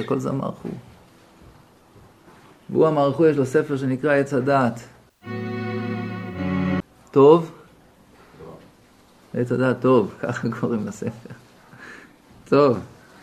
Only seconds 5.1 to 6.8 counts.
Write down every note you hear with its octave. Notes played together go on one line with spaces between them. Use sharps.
A2 F#3 B3 F#4
F#2 D3 F#3 C#4 F#4